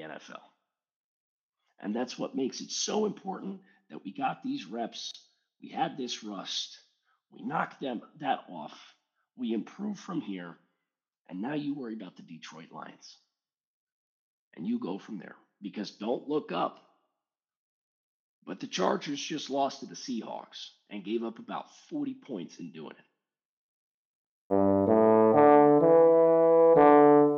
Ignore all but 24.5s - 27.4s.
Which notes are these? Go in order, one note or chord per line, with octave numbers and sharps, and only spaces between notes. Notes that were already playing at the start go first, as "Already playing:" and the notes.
Already playing: G2
A2
D3
E3
D3